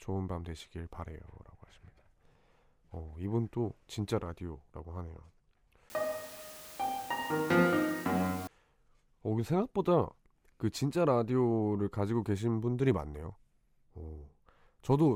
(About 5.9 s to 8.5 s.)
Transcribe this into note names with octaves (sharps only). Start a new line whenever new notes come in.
D#5
G5
A#5
D#3
F3
D#4
F#2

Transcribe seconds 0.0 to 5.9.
좋은 밤 되시길 바래요 라고 하십니다. 어, 이분 또 진짜 라디오라고 하네요.